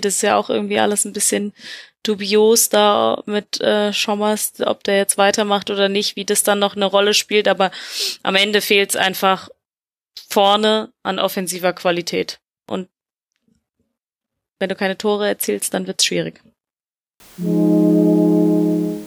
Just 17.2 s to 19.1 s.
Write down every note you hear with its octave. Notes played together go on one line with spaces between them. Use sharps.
F3 G#3 D#4